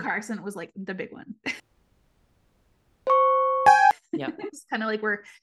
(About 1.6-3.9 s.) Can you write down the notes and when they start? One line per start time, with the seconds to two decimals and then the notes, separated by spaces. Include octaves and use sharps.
3.07 C5 C#6
3.66 G5 G#5